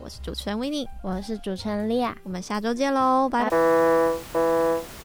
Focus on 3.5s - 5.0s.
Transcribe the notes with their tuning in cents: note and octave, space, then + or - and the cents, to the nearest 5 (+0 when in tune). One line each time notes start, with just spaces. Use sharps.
E3 +0
E3 +5